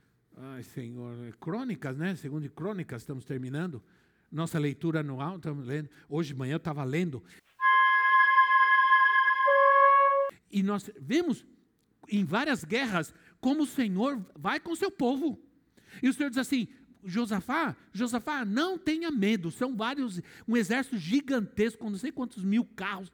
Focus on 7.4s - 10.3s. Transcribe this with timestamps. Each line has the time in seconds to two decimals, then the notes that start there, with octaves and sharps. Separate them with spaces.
7.60 C6 G#6
9.48 C#5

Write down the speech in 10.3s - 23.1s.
E nós vemos em várias guerras, como o Senhor vai com o seu povo. E o Senhor diz assim: Josafá, Josafá, não tenha medo, são vários, um exército gigantesco, não sei quantos mil carros,